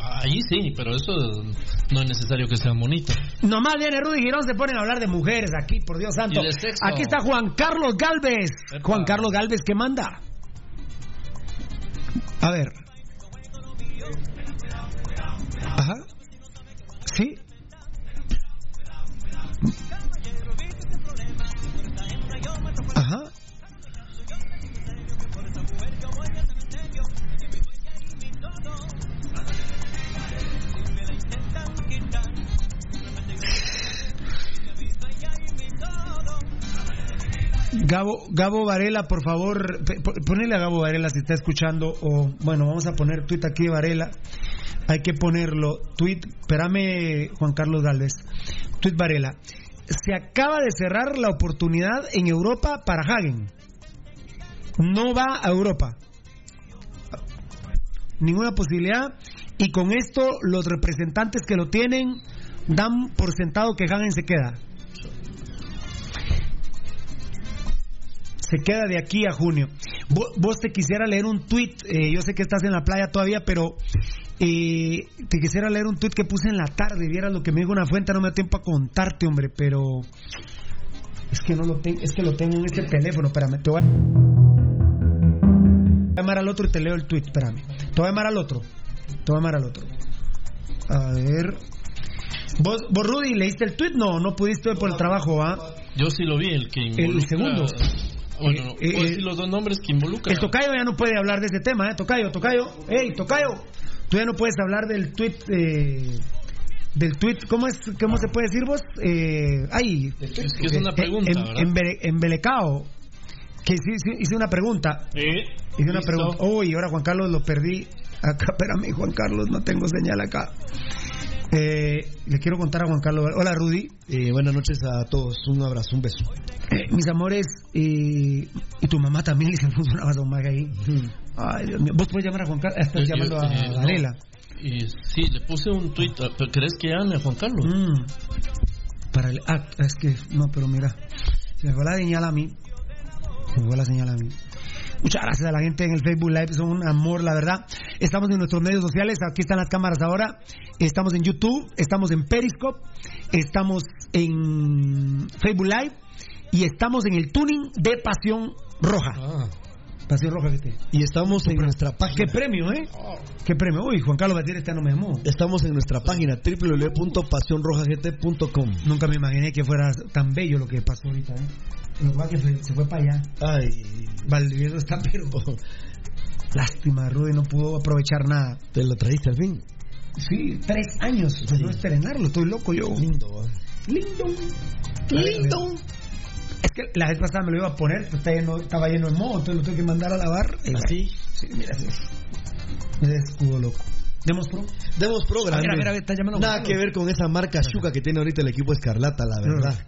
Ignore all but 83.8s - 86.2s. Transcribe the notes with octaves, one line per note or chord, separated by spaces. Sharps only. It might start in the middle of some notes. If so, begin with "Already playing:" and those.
Already playing: B2 E3
E2
B2
B2
E2
E2
E2
E2
E2 G3
E2
E2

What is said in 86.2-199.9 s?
a llamar al otro y te leo el tweet, espérame. Te voy a llamar al otro. Te voy a llamar al otro. A ver. ¿Vos, vos Rudy, leíste el tweet? No, no pudiste por el trabajo, ¿ah? Yo sí lo vi, el que El segundo. Bueno, Eh, eh, puedo eh, decir los dos nombres que involucran. El tocayo ya no puede hablar de ese tema, ¿eh? Tocayo, tocayo. ¡Ey, tocayo! Tú ya no puedes hablar del tweet. Eh, del tweet, ¿cómo, es, ¿cómo se puede decir vos? Eh, ay, Es que es una pregunta, en, embelecao. Que sí, sí, hice una pregunta. Hice una listo. pregunta. Uy, ahora Juan Carlos lo perdí. Acá, espérame, Juan Carlos, no tengo señal acá. Eh, le quiero contar a Juan Carlos. Hola, Rudy. Eh, buenas noches a todos, un abrazo, un beso. Eh, mis amores, eh, y tu mamá también le hicimos un abrazo ahí. Ay, Dios mío. Vos puedes llamar a Juan Carlos. Estás Yo- llamando a no. Varela. Y sí, le puse un ah, ¿pero ¿Crees que llame a Juan Carlos? Mm. Para el, ah, es que, no, pero mira, se me fue la señal a mí. Se me fue la señal a mí. Muchas gracias a la gente en el Facebook Live, son un amor, la verdad. Estamos en nuestros medios sociales, aquí están las cámaras ahora. Estamos en YouTube, estamos en Periscope, estamos en Facebook Live y estamos en el tuning de Pasión Roja. Pasión Roja, ¿viste? Y estamos en nuestra página. ¿Qué premio, eh? ¿Qué premio? Uy, Juan Carlos Batir este no me llamó. Estamos en nuestra página www.pasionrojagt.com. Nunca me imaginé que fuera tan bello lo que pasó ahorita, ¿eh? Lo que se, se fue para allá. Ay, Valdivieso está, pero. Lástima, Rudy no pudo aprovechar nada. ¿te lo trajiste al fin? Sí, tres años de no estrenarlo, estoy loco yo. Lindo. Lindo. Lindo. Es que la vez pasada me lo iba a poner, pero está lleno- estaba lleno de moho, entonces lo tuve que mandar a lavar. ¿Así? Sí, mira, sí. Mira, escudo loco. Demos pro. Demos mira, mira, está llamando Nada que ver con esa marca Shuka que tiene ahorita el equipo Escarlata, la verdad.